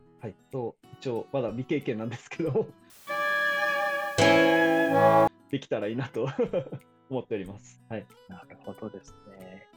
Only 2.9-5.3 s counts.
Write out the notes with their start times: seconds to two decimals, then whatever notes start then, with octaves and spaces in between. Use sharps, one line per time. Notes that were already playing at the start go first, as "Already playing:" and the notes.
3.08 D5 G#5
4.18 E3 C#4 G#5
4.87 A2 E3 C#4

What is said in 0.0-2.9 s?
はい。そう、一応、まだ未経験なんですけど、